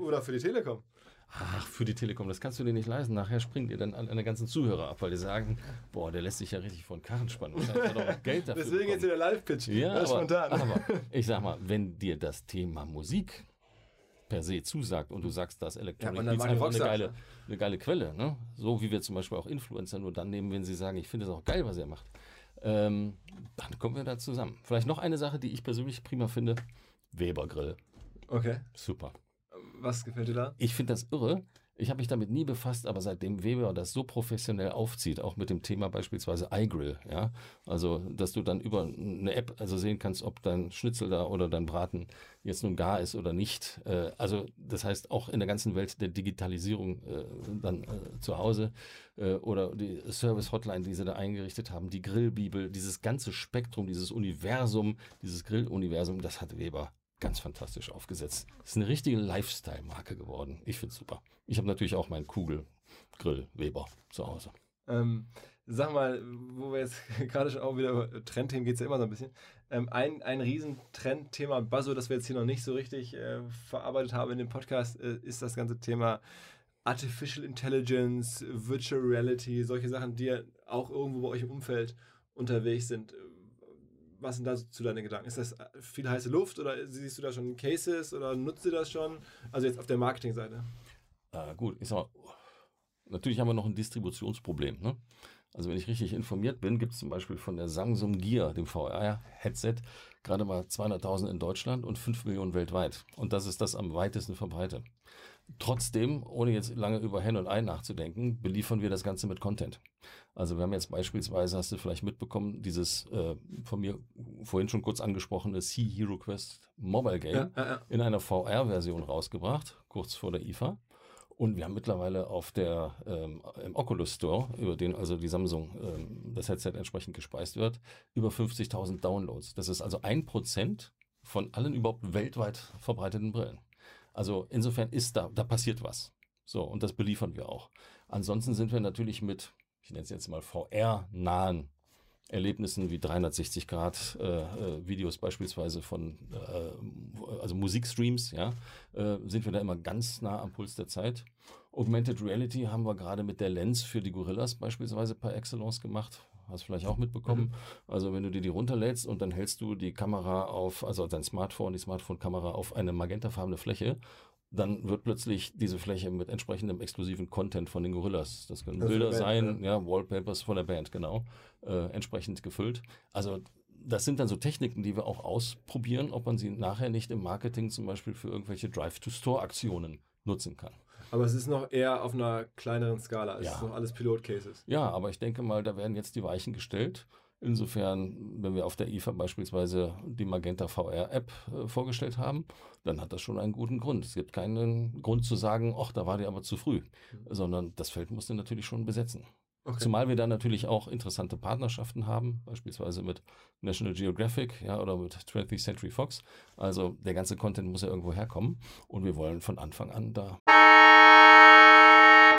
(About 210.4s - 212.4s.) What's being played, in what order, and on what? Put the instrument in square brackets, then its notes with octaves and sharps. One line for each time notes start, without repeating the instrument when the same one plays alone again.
[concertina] D#4 A4 G#5 A#5 C#6